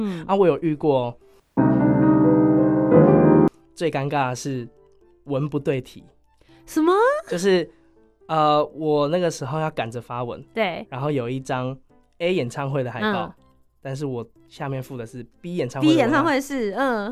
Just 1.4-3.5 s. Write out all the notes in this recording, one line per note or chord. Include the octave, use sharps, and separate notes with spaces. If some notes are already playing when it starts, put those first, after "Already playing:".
D2 C3 G3 D#4
D4
D4
D#4
B4
C5
D#2 D3 F3 G#3 B4
G4
D#4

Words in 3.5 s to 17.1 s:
最尴尬的是文不对题，什么？就是呃，我那个时候要赶着发文，对然后有一张 A 演唱会的海报，嗯。但是我下面附的是 B 演唱会，B 演唱会是嗯。